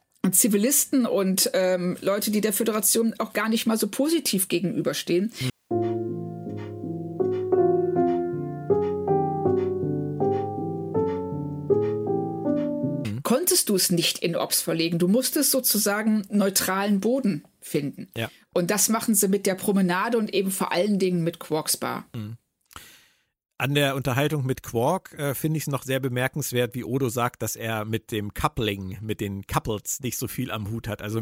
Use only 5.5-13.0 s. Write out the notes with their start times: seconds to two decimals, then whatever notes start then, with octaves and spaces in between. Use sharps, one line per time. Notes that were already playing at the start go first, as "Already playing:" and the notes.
5.70 A2 F4
6.08 E3
6.46 G#2
6.83 E3
7.20 G#2 F#4
7.52 F#4
7.57 E3 F4
7.95 F2 F4
8.32 D3
8.69 F#2 G#4
9.08 D#3 G4
9.45 G2 F#4
9.82 D3
10.20 G#2 G4
10.58 E3
10.94 F#2 A4
11.32 D3
11.69 A2 G#4
12.07 E3 G4
12.45 E2 D4
12.82 C#3 E3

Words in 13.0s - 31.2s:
konntest du es nicht in Ops verlegen. Du musstest sozusagen neutralen Boden finden. Ja. Und das machen sie mit der Promenade und eben vor allen Dingen mit Quarks Bar. An der Unterhaltung mit Quark äh, finde ich es noch sehr bemerkenswert, wie Odo sagt, dass er mit dem Coupling, mit den Couples nicht so viel am Hut hat, also